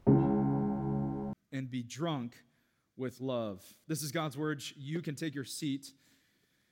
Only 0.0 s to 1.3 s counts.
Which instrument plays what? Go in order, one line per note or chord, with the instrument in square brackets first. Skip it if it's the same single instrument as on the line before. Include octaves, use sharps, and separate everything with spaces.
[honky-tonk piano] C#2 C#3 E3